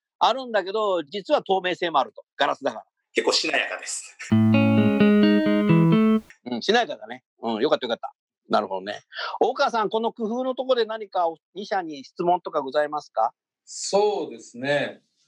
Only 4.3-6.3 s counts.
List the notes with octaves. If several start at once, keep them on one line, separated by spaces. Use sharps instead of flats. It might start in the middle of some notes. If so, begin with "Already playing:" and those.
A2
C#4
G#3
G#3
D#4
G#3
E3
A3